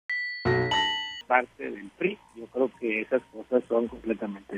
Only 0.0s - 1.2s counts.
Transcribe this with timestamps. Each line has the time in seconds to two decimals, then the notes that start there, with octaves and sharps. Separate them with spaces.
0.10 B6
0.45 B1 F#4 A#6
0.71 A5 A#6 F#7